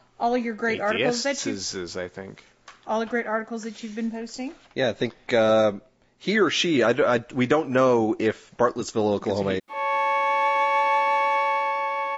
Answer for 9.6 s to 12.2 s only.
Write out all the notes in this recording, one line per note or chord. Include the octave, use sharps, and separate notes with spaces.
C#5 A5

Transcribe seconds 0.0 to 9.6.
all of your great articles that you Atheists is, I think. all the great articles that you've been posting. yeah, I think uh, he or she. I, d- I- we don't know if Bartlesville, Oklahoma he.